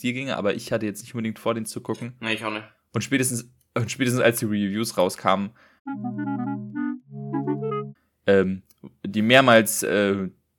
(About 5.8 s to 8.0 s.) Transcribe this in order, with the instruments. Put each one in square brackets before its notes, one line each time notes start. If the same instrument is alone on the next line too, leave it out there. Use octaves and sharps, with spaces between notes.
[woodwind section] B2 G#3 C#4
B3
D4
C#4
B3
C#4
B3 D4
C#3 G#3
C#4 E4
D4 F#4
A4
G#4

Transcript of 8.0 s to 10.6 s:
ähm, die mehrmals äh,